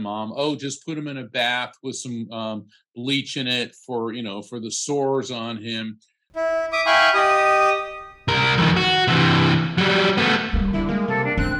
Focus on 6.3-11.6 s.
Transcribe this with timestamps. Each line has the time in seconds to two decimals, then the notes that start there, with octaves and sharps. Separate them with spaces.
6.36 E4
6.73 E5 D6 D#6
6.86 E4 F5 G5 G#5 B5 C#6
7.14 G4 D#5 D#6
8.28 C2 A#4
8.58 F2 D#3
8.76 F#4
9.08 C3 E3
9.78 F#3 G3
10.18 A3 B3
10.53 D1 G3 A#3
10.74 D3 E4
10.89 G#3 A#3
11.08 C3 A4
11.25 D4
11.37 C4 D4 F#6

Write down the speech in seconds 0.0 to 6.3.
mom, "Oh, just put him in a bath with some um, bleach in it for you know for the sores on him."